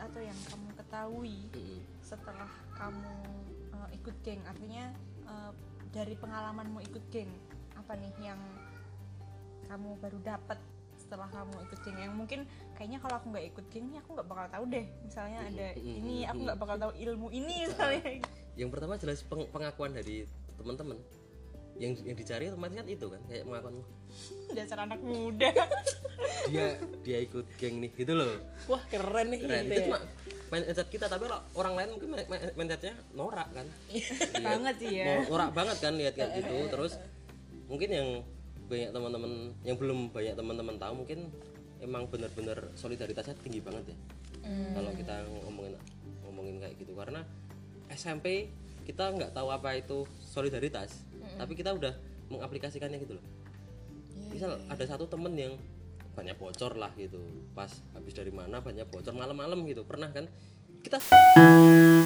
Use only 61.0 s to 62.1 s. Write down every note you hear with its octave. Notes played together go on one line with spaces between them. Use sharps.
F#5
E3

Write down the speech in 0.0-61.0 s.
atau yang kamu ketahui Mm-mm. setelah kamu uh, ikut geng? Artinya uh, dari pengalamanmu ikut geng apa nih yang kamu baru dapat setelah kamu ikut geng yang mungkin kayaknya kalau aku nggak ikut geng nih aku nggak bakal tahu deh. Misalnya ada ini aku nggak bakal tahu ilmu ini misalnya. yang pertama jelas peng- pengakuan dari teman-teman. Yang yang dicari otomatis kan itu kan kayak pengakuan dasar anak muda. dia dia ikut geng nih gitu loh. Wah keren nih keren. itu ya. cuma mindset kita tapi kalau orang lain mungkin mindsetnya norak kan. Banget sih ya. Norak banget kan lihat kayak gitu. Terus mungkin yang banyak teman-teman yang belum banyak teman-teman tahu mungkin emang benar-benar solidaritasnya tinggi banget ya. Kalau kita ngomongin ngomongin kayak gitu. Karena SMP kita nggak tahu apa itu solidaritas tapi kita udah mengaplikasikannya gitu loh. Misal ada satu temen yang banyak bocor lah gitu pas habis dari mana banyak bocor malam-malam gitu. Pernah kan? Kita